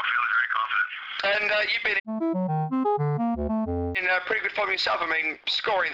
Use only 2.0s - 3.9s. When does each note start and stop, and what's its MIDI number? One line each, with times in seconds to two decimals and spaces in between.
2.07 2.17 57
2.20 2.31 64
2.34 2.46 54
2.48 2.65 51
2.71 2.82 60
2.84 2.97 68
2.98 3.17 50
3.18 3.33 58
3.36 3.48 38
3.49 3.66 57
3.66 3.92 41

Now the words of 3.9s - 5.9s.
in uh, pretty good form yourself. I mean, scoring